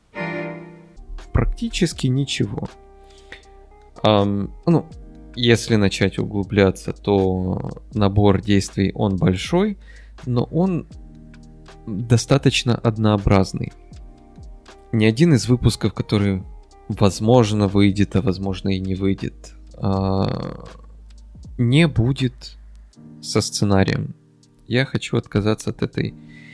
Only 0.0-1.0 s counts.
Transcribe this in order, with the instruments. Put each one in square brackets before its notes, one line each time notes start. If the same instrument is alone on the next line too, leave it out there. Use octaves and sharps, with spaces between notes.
[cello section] E3 G3 D4 F4 A#4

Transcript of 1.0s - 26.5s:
Практически ничего. Um, ну, если начать углубляться, то набор действий он большой, но он достаточно однообразный. Ни один из выпусков, который возможно выйдет, а возможно и не выйдет, а, не будет со сценарием. Я хочу отказаться от этой